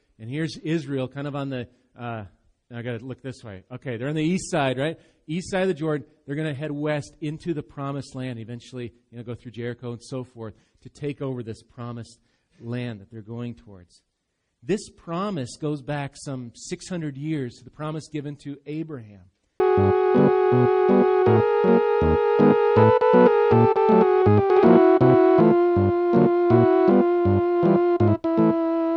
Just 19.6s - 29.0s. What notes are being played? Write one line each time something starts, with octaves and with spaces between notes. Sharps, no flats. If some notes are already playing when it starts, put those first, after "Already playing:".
Already playing: F#4 G#4
G2
D3 G3 B3
B2
G3 B3
A2 G#4 A#4
F#3 A#3
D#2
D#3 G#3 B3
A2 A4 B4
A4 B4
F#3 B3
G#4 A#4
A#2 G4 A4
G4 A4
F#3 A3
F#4 G#4
G#2 G#4
G4
F#4 G#4
G4
F3 A#3 E4 F#4
C3 E4 F#4
E3 A3 F4
G2
D3 F#3 A#3
A#2 E4 F#4
G3 B3 F4
G2
E3 G3
G#2 F4
E4
E4
E3 A3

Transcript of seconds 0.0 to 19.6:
And here's Israel kind of on the, uh, I got to look this way. Okay, they're on the east side, right? East side of the Jordan. They're going to head west into the promised land, eventually, you know, go through Jericho and so forth to take over this promised land that they're going towards. This promise goes back some 600 years to the promise given to Abraham.